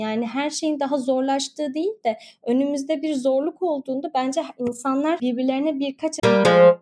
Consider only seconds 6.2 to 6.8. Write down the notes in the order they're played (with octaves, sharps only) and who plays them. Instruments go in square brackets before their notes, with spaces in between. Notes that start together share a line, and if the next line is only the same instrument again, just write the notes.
[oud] G3 A#3
F3 G#3